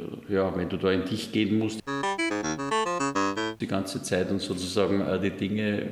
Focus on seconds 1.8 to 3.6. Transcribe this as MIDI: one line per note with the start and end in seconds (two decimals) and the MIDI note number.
1.87 2.01 49
2.03 2.13 55
2.18 2.27 64
2.30 2.43 44
2.43 2.53 39
2.58 2.71 49
2.71 2.83 57
2.85 2.96 53
3.00 3.09 49
3.15 3.31 43
3.36 3.49 45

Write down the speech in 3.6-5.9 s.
die ganze Zeit und sozusagen äh, die Dinge